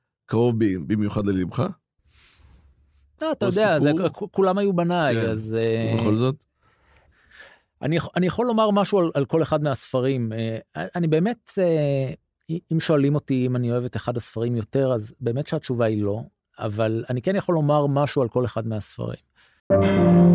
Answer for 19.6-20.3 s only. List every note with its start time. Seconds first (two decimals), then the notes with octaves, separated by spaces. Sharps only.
19.70 G2 D5
19.96 F3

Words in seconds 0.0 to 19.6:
קרוב במיוחד ללבך? לא, אתה יודע זה כולם היו בניי כן. אז אה, בכל זאת. אני, אני יכול לומר משהו על, על כל אחד מהספרים אה, אני באמת אה, אם שואלים אותי אם אני אוהב את אחד הספרים יותר אז באמת שהתשובה היא לא אבל אני כן יכול לומר משהו על כל אחד מהספרים.